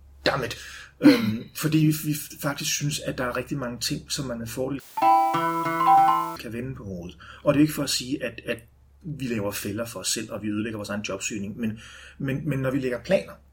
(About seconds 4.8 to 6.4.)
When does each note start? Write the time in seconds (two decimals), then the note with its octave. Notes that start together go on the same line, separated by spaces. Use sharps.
4.97 A5
5.02 E4 G5 B5
5.34 E3 B5 D6
5.65 E3
5.80 C6
5.86 G5 B5
5.97 E3
6.08 A5 C6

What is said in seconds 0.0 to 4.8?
dammit. Øhm, fordi vi faktisk synes, at der er rigtig mange ting, som man med fordel